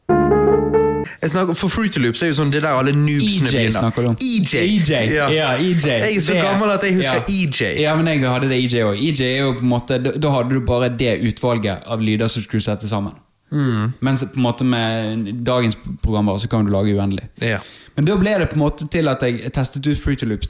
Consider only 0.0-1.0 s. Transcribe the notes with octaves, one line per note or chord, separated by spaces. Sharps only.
D2 D3 G#3 F4
G#4
G#4
A4
A4